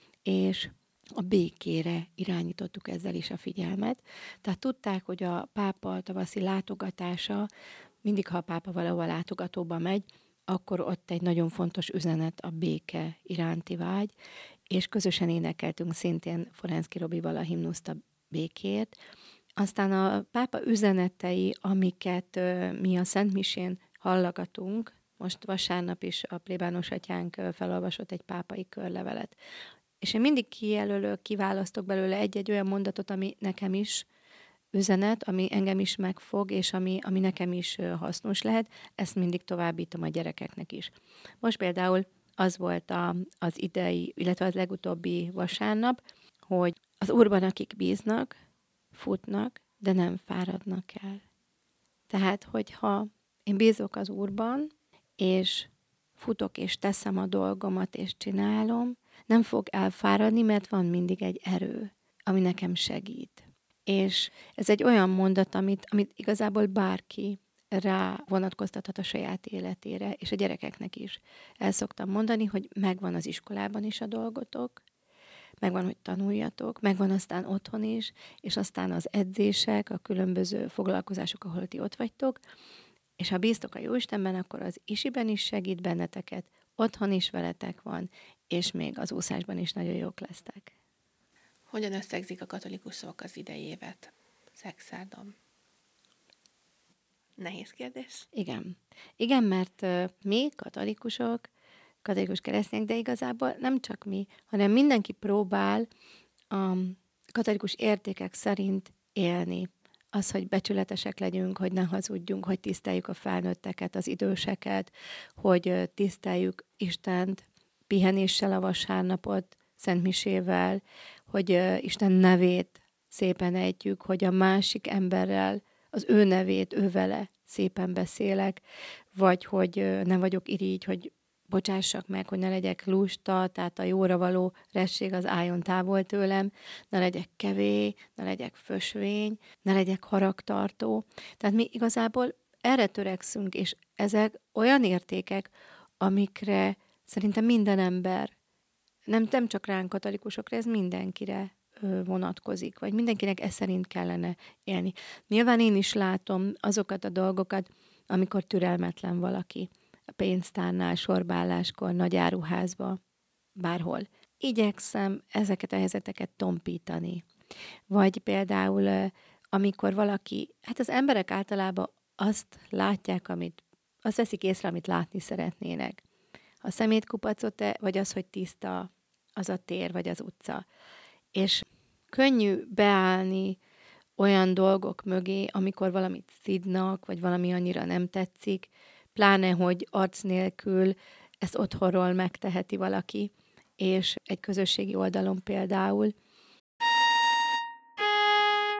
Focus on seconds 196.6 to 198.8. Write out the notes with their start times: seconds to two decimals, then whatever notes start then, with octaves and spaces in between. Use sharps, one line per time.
196.82 A#5
197.99 G#4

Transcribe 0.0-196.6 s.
és a békére irányítottuk ezzel is a figyelmet. Tehát tudták, hogy a pápa tavaszi látogatása, mindig ha a pápa valahol látogatóba megy, akkor ott egy nagyon fontos üzenet a béke iránti vágy, és közösen énekeltünk szintén Forenszki Robival a himnuszt a békét. Aztán a pápa üzenetei, amiket mi a Szent Misén hallgatunk, most vasárnap is a plébános atyánk felolvasott egy pápai körlevelet. És én mindig kijelölök, kiválasztok belőle egy-egy olyan mondatot, ami nekem is üzenet, ami engem is megfog, és ami, ami nekem is hasznos lehet, ezt mindig továbbítom a gyerekeknek is. Most például az volt a, az idei, illetve az legutóbbi vasárnap, hogy az urban, akik bíznak, futnak, de nem fáradnak el. Tehát, hogyha én bízok az úrban, és futok, és teszem a dolgomat, és csinálom, nem fog elfáradni, mert van mindig egy erő, ami nekem segít. És ez egy olyan mondat, amit, amit igazából bárki rá vonatkoztathat a saját életére, és a gyerekeknek is. El szoktam mondani, hogy megvan az iskolában is a dolgotok, megvan, hogy tanuljatok, megvan aztán otthon is, és aztán az edzések, a különböző foglalkozások, ahol ti ott vagytok, és ha bíztok a Jóistenben, akkor az isiben is segít benneteket, otthon is veletek van, és még az úszásban is nagyon jók lesztek. Hogyan összegzik a katolikusok az idei évet? Szexárdon. Nehéz kérdés. Igen. Igen, mert mi, katolikusok, katolikus keresztények, de igazából nem csak mi, hanem mindenki próbál a katolikus értékek szerint élni. Az, hogy becsületesek legyünk, hogy ne hazudjunk, hogy tiszteljük a felnőtteket, az időseket, hogy tiszteljük Istent pihenéssel a vasárnapot, Szentmisével, hogy Isten nevét szépen ejtjük, hogy a másik emberrel az ő nevét, ő vele szépen beszélek, vagy hogy nem vagyok irigy, hogy bocsássak meg, hogy ne legyek lusta, tehát a jóra való resség az álljon távol tőlem, ne legyek kevé, ne legyek fösvény, ne legyek haragtartó. Tehát mi igazából erre törekszünk, és ezek olyan értékek, amikre szerintem minden ember, nem, nem csak ránk katolikusokra, ez mindenkire vonatkozik, vagy mindenkinek ez szerint kellene élni. Nyilván én is látom azokat a dolgokat, amikor türelmetlen valaki a pénztárnál, sorbáláskor, nagy áruházba, bárhol. Igyekszem ezeket a helyzeteket tompítani. Vagy például, amikor valaki, hát az emberek általában azt látják, amit, azt veszik észre, amit látni szeretnének. A szemétkupacot, vagy az, hogy tiszta az a tér, vagy az utca. És könnyű beállni olyan dolgok mögé, amikor valamit szidnak, vagy valami annyira nem tetszik, pláne, hogy arc nélkül ezt otthonról megteheti valaki, és egy közösségi oldalon például.